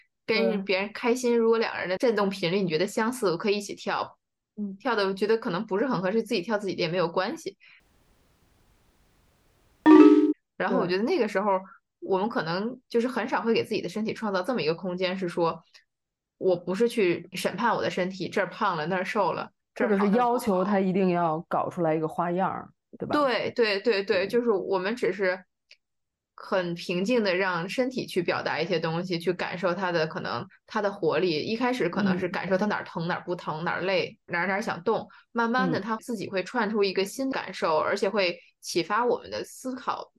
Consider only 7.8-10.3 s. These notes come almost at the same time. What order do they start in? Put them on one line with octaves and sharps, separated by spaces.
D#4 F#4 D4 G#4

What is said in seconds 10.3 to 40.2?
然后我觉得那个时候我们可能就是很少会给自己的身体创造这么一个空间，是说我不是去审判我的身体，这儿胖了那儿瘦了，这个是要求他一定要搞出来一个花样，对吧？对对对对，就是我们只是。很平静的让身体去表达一些东西，去感受它的可能，它的活力。一开始可能是感受它哪儿疼哪儿不疼，哪儿累哪儿哪儿想动。慢慢的，它自己会串出一个新感受，而且会启发我们的思考。